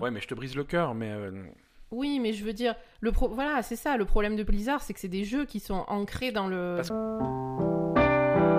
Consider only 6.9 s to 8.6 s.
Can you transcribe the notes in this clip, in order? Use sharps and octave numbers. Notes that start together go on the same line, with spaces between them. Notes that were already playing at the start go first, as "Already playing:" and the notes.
Already playing: A3
C3
E3 G3
C3 D4 D5
E3 G3